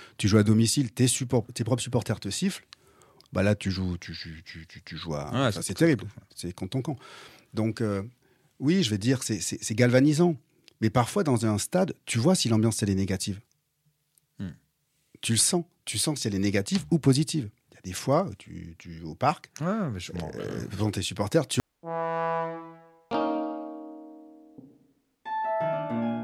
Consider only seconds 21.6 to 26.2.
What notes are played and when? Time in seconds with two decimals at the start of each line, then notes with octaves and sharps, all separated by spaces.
21.84 E3
23.11 A#3 C#4 D#4
25.25 A5
25.44 E5
25.60 D#3
25.73 D4
25.90 A#2
26.02 G#5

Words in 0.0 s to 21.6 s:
Tu joues à domicile, tes, support- tes propres supporters te sifflent. Bah là, tu joues, tu, tu, tu, joues à. Enfin, c'est- terrible. C'est contre ton camp. Donc, euh, oui, je vais dire, c'est galvanisant. Mais parfois, dans un stade, tu vois si l'ambiance elle est négative. Hmm. Tu le sens. Tu sens si elle est négative ou positive. Des fois, tu, tu au parc, Ouais, mais je m'en- euh, devant tes supporters, tu